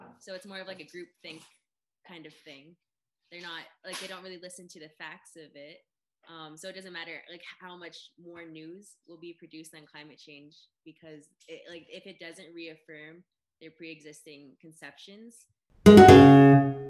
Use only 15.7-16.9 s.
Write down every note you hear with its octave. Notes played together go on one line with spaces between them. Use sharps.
G#3
F#4
C#3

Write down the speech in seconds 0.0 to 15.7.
So it's more of like a group think kind of thing. They're not like they don't really listen to the facts of it. Um, so it doesn't matter like how much more news will be produced on climate change because it, like if it doesn't reaffirm their pre-existing conceptions